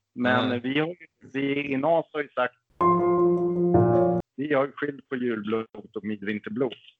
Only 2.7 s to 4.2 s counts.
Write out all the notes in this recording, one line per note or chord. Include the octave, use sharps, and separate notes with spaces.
F3 C6
F3
F3
F3
F3
A#2
F3 C#5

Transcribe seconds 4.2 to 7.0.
vi har skilt på julblod och midvinterblod.